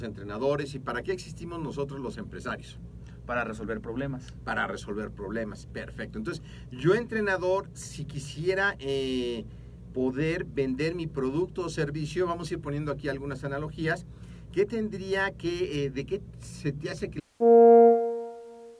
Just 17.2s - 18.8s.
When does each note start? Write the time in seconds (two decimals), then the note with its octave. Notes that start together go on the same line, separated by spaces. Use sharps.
17.41 A#3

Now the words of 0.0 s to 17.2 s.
entrenadores y para qué existimos nosotros los empresarios? Para resolver problemas. Para resolver problemas. Perfecto. Entonces, yo entrenador, si quisiera eh, poder vender mi producto o servicio, vamos a ir poniendo aquí algunas analogías. ¿Qué tendría que, eh, de qué se te hace que